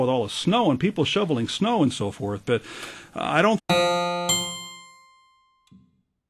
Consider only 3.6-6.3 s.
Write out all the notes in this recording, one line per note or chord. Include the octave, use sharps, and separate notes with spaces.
F3
C6